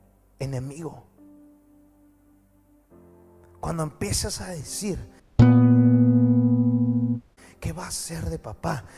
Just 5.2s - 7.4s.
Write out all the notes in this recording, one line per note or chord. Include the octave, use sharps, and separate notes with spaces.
A#2 B3